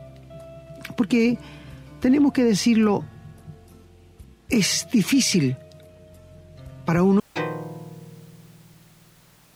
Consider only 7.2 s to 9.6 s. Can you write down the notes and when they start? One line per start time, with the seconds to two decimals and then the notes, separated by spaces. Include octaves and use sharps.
7.36 A#2 D#3 F3 F#4 B4 C5